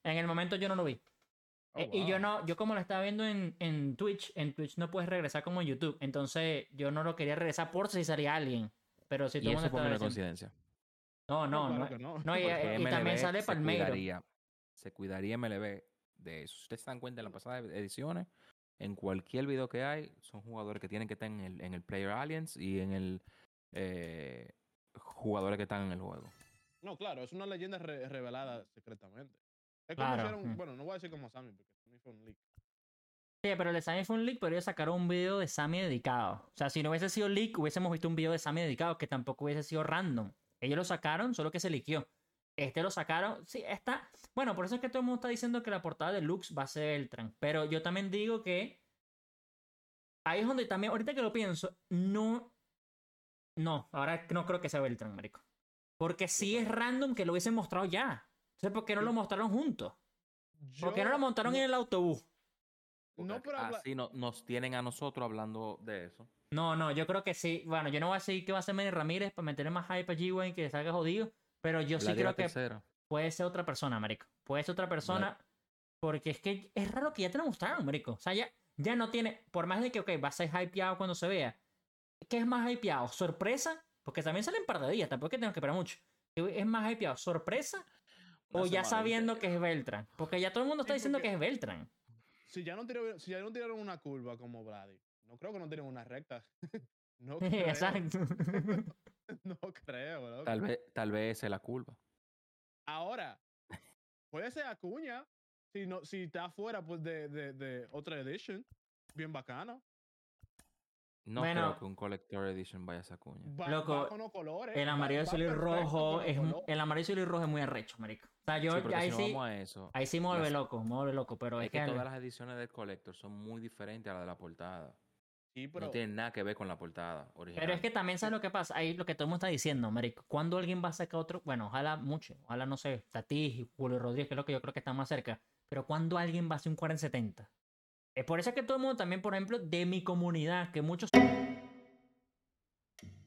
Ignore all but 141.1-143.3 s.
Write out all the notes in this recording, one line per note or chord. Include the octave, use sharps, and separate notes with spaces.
C3 B3